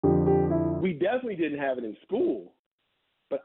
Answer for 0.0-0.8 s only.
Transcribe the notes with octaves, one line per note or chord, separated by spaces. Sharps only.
F2 D3 F3 G4
G4
E4